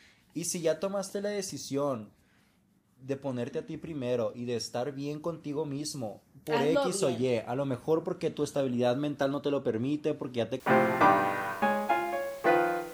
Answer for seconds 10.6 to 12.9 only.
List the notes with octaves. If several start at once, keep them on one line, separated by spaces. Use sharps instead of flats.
A#1 A2 C3 F3 G4 C5
B1 G2 D#3 D4 G4 D6
G#3 C#5 G#5
F4 F5 G#5
C#5
D#3 F3 F4 B4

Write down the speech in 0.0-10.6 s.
Y si ya tomaste la decisión de ponerte a ti primero y de estar bien contigo mismo por Hazlo X o. Y, a lo mejor porque tu estabilidad mental no te lo permite, porque ya te